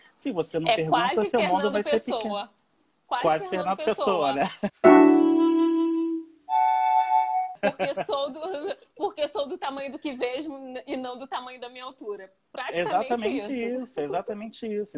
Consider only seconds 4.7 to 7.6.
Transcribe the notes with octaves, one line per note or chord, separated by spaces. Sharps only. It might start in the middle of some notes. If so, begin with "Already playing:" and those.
D4 E4 F#4 E5
F#5 A5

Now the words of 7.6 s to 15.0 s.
Porque sou, do, porque sou do tamanho do que vejo e não do tamanho da minha altura. Praticamente exatamente isso. isso exatamente isso.